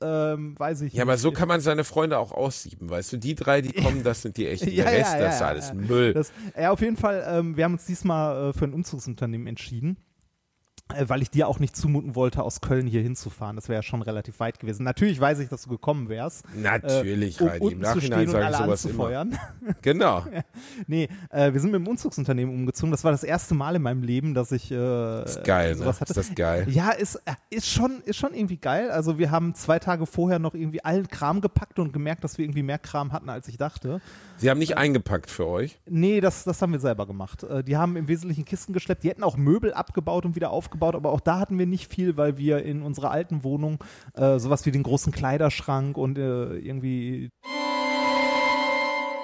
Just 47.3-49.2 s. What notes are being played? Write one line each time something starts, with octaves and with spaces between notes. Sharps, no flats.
C4 D4 C#5 B5 C6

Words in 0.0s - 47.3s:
ähm, weiß ich Ja, aber nicht. so kann man seine Freunde auch aussieben, weißt du? Die drei, die kommen, das sind die echten. Ja, Der ja, Rest, ja, das ist ja, alles ja. Müll. Das, ja, auf jeden Fall, ähm, wir haben uns diesmal äh, für ein Umzugsunternehmen entschieden. Äh, Weil ich dir auch nicht zumuten wollte, aus Köln hier hinzufahren. Das wäre ja schon relativ weit gewesen. Natürlich weiß ich, dass du gekommen wärst. Natürlich, äh, um Reini. Im Nachhinein sage ich sowas immer. Genau. nee, äh, wir sind mit dem Umzugsunternehmen umgezogen. Das war das erste Mal in meinem Leben, dass ich äh, Ist geil, ne? sowas hatte. Ist das geil? Ja, ist, äh, ist, schon, ist schon irgendwie geil. Also wir haben zwei Tage vorher noch irgendwie allen Kram gepackt und gemerkt, dass wir irgendwie mehr Kram hatten, als ich dachte. Sie haben nicht eingepackt für euch. Nee, das, das haben wir selber gemacht. Äh, Die haben im Wesentlichen Kisten geschleppt. Die hätten auch Möbel abgebaut und wieder aufgebaut, aber auch da hatten wir nicht viel, weil wir in unserer alten Wohnung äh, sowas wie den großen Kleiderschrank und äh, irgendwie